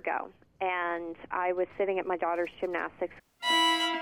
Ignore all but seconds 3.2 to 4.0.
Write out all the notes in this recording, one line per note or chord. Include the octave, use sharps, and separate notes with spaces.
E4 F5 B5